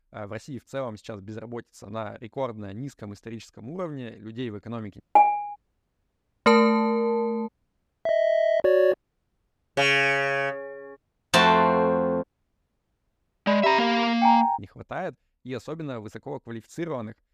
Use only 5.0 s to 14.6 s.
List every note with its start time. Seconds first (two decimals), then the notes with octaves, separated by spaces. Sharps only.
5.15 G#5
6.46 A3 A#4 A5
8.05 D#5 E5
8.64 F#4 C#5 D5
9.77 C#3
11.33 F2 A3 C4 F#4 A5
13.47 G#3 D5 B5
13.63 G4 E5 A#5 B5
13.78 A#3 F5
14.22 G5 G#5 A#5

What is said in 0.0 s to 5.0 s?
Э, в России в целом сейчас безработица на рекордно низком историческом уровне, людей в экономике